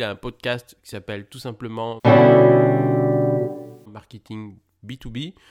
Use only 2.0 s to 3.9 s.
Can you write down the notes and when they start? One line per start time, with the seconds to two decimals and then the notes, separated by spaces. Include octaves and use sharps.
2.05 B2 D3 G3 C#4 E4 F#4